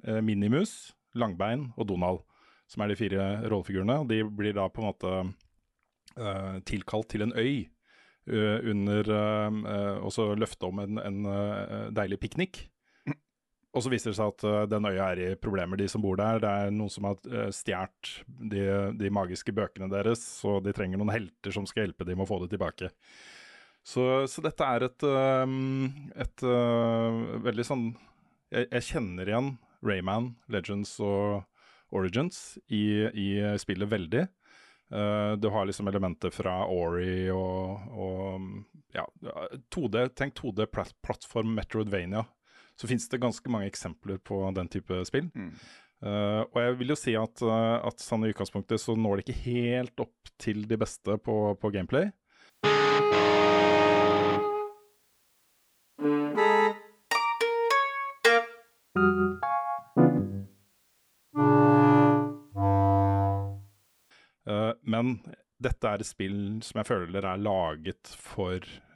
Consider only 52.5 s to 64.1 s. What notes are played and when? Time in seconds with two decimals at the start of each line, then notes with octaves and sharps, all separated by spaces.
52.64 D3 G#3 G#4
53.12 G2 F3 D#4
56.02 D3
56.37 G#3 G#4 A4 A#5 B5
57.11 A#5 D6
57.41 A#4
57.70 C#5
58.25 A#3 F5 A#5
58.95 F2 G3 F#4 D#6 F6
59.43 F5 G#5 C#6
59.97 C#3 E3 B3 D4 F4
60.18 G2
61.36 A#2 C#3 D4
62.55 G2